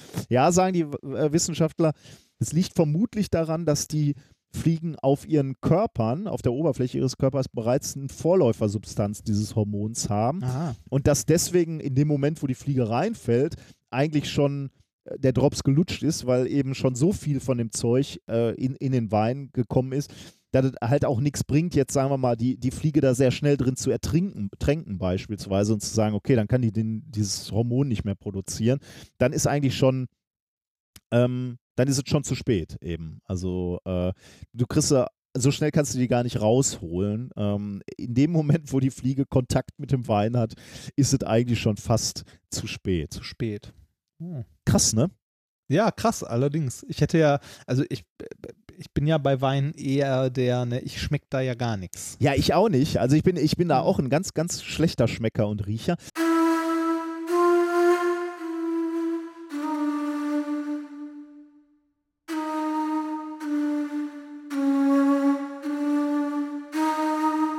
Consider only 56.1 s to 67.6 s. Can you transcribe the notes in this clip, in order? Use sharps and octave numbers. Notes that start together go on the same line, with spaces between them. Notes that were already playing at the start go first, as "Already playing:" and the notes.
E4
F4
E4
D4
D#4
D4
E4
D#4
D#4
D4
D4
C#4
D#4
D4
D#4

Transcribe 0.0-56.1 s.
Ja, sagen die äh, Wissenschaftler, es liegt vermutlich daran, dass die Fliegen auf ihren Körpern, auf der Oberfläche ihres Körpers bereits eine Vorläufersubstanz dieses Hormons haben Aha. und dass deswegen in dem Moment, wo die Fliege reinfällt, eigentlich schon äh, der Drops gelutscht ist, weil eben schon so viel von dem Zeug äh, in, in den Wein gekommen ist, dass es halt auch nichts bringt, jetzt sagen wir mal, die, die Fliege da sehr schnell drin zu ertrinken, tränken beispielsweise und zu sagen, okay, dann kann die den, dieses Hormon nicht mehr produzieren. Dann ist eigentlich schon ähm, dann ist es schon zu spät eben. Also äh, du kriegst so schnell kannst du die gar nicht rausholen. Ähm, in dem Moment, wo die Fliege Kontakt mit dem Wein hat, ist es eigentlich schon fast zu spät. Zu spät. Hm. Krass, ne? Ja, krass, allerdings. Ich hätte ja, also ich, ich bin ja bei Wein eher der, ne, ich schmeck da ja gar nichts. Ja, ich auch nicht. Also ich bin, ich bin da auch ein ganz, ganz schlechter Schmecker und Riecher.